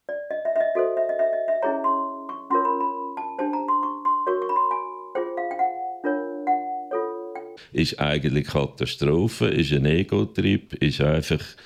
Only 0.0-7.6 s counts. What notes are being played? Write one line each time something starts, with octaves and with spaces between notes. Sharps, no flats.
D5
D#5
E5
E5
D#5
F#4 A4 C5 D#5
E5
D#5
E5
D#5
E5
C#4 E4 G#4 C#5 A#5
C6
C#6
C#4 F4 A#4 C#5 C6
B5
B5
A5
D4 G4 C5 A5
A#5
C6
C#6
C6
F#4 A#4 C#5 C#6
C#6
B5
C6
G#5
F4 G#4 C5 G5
F5
G5
F#5
D4 F4 A#4 C#5
F#5
F4 A4 C#5
G5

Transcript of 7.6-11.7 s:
ist eigentlich Katastrophe, ist ein Ego-Trip, ist einfach